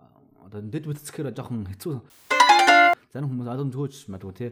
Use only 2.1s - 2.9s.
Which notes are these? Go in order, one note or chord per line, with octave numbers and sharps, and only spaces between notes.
D4 C5
B5
F4 G#5
G5
D4 F5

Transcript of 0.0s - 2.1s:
одоо дэд бүтцэхээр жоохон хэцүү